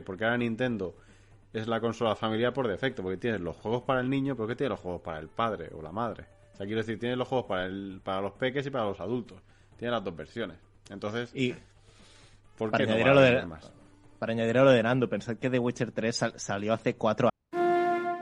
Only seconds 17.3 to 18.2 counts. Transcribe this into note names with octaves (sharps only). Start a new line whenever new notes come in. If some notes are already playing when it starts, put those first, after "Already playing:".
F4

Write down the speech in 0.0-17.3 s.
Porque ahora Nintendo es la consola familiar por defecto, porque tienes los juegos para el niño, pero que tiene los juegos para el padre o la madre. O sea, quiero decir, tienes los juegos para, el, para los peques y para los adultos. Tiene las dos versiones. Entonces, Y ¿por para qué no añadir a lo de- más? para añadir a lo de Nando, pensad que The Witcher 3 sal- salió hace cuatro